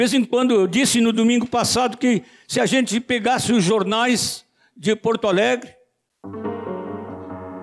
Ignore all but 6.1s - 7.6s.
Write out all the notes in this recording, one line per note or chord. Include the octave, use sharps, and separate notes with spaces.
G2
A3
G2 G#3 A#3
F#3
G2
F#2
F#2